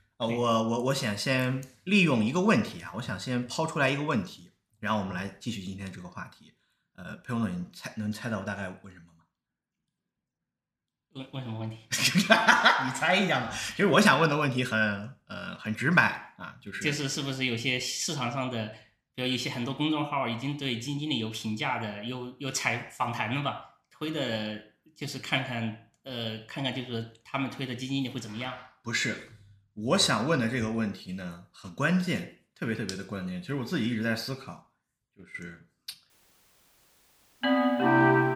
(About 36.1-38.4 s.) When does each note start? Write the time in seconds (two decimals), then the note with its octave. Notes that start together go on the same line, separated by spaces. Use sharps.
37.43 B3 C4 D5
37.80 C3 A#3 D4 E4 G4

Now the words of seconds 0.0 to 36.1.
啊、我我我想先利用一个问题啊，我想先抛出来一个问题，然后我们来继续今天这个话题。呃，裴红总，你猜能猜到我大概问什么吗？问问什么问题？你猜一下嘛。其实我想问的问题很呃很直白啊，就是就是是不是有些市场上的，比如一些很多公众号已经对基金经理有评价的，有有采访谈了吧？推的就是看看呃看看就是他们推的基金经理会怎么样？不是，我想问的这个问题呢，很关键，特别特别的关键。其实我自己一直在思考，就是，